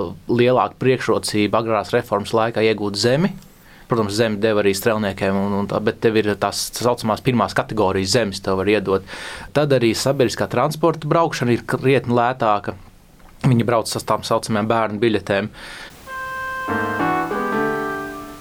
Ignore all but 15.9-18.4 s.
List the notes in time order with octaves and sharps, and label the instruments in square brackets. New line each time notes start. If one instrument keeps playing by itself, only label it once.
[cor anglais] C5
[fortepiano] G#2 A3 A#3
[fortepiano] E3 D4 [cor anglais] F#4
[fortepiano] G#3 B3 [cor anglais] G4
[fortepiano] D3 A3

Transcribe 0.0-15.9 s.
lielāka priekšrocība agrārās reformas laikā iegūt zemi, Protams, zemi deva arī strēlniekiem, un, un tā, bet tev ir tās tā saucamās pirmās kategorijas zemes, tev var iedot. Tad arī sabiedriskā transporta braukšana ir krietni lētāka. Viņi brauc ar tām saucamajām bērnu biļetēm.